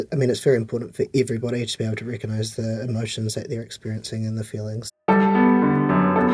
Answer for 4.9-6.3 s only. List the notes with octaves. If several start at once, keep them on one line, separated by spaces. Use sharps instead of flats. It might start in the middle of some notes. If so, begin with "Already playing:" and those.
G3 A4
B3
D3
F#2
B3 A4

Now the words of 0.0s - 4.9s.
I mean it's very important for everybody to be able to recognize the emotions that they're experiencing and the feelings